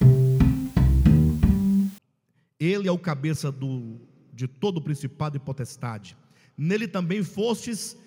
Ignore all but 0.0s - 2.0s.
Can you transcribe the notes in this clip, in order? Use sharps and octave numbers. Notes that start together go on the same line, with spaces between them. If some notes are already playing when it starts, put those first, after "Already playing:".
C3
C4
C2
D#2
G3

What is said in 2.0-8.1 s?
Ele é o cabeça do, de todo o principado e potestade. Nele também fostes